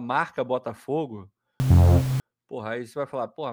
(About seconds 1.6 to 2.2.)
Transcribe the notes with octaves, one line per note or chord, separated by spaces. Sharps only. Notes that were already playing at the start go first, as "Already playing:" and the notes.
Already playing: C3
F2